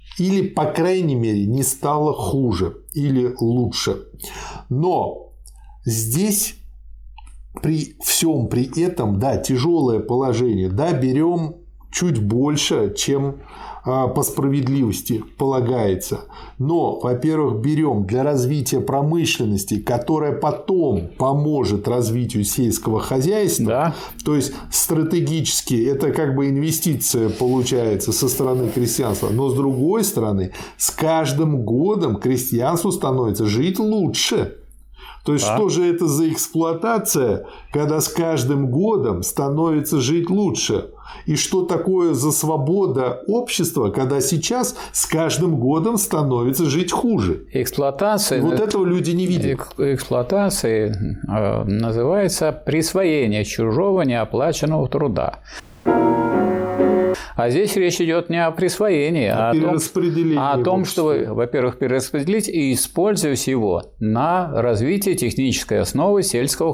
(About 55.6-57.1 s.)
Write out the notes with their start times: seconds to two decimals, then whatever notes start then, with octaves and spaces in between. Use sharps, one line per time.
55.86 E2 B2 A#3 E4 A#4
56.31 G#2 F#3 C#4
56.78 G#2 F#3 C#4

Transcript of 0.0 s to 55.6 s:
Или, по крайней мере, не стало хуже или лучше. Но здесь при всем при этом, да, тяжелое положение, да, берем чуть больше, чем а, по справедливости полагается. Но, во-первых, берем для развития промышленности, которая потом поможет развитию сельского хозяйства. Да. То есть стратегически это как бы инвестиция получается со стороны крестьянства. Но с другой стороны, с каждым годом крестьянству становится жить лучше. То есть, да. что же это за эксплуатация, когда с каждым годом становится жить лучше? И что такое за свобода общества, когда сейчас с каждым годом становится жить хуже? Эксплуатация. И вот этого люди не видят. Эксплуатация э, называется присвоение чужого неоплаченного труда.